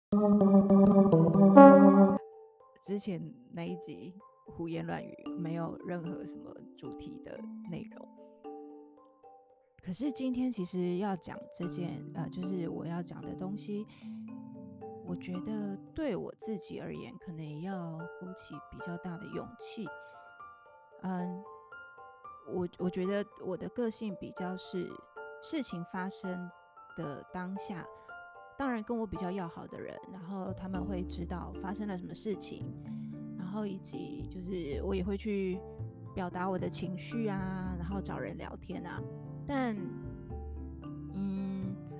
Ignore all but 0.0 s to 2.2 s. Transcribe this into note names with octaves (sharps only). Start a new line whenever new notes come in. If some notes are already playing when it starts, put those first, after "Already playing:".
G#3
G3
G3
G#3
G3
E3
G3
C#4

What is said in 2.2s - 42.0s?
之前那一集胡言乱语，没有任何什么主题的内容。可是今天其实要讲这件，呃，就是我要讲的东西，我觉得对我自己而言，可能也要鼓起比较大的勇气。嗯。我我觉得我的个性比较是事情发生的当下，当然跟我比较要好的人，然后他们会知道发生了什么事情，然后以及就是我也会去表达我的情绪啊，然后找人聊天啊。但嗯，